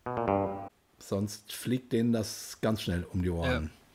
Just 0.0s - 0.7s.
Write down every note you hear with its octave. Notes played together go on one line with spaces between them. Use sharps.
B2
A#2
G2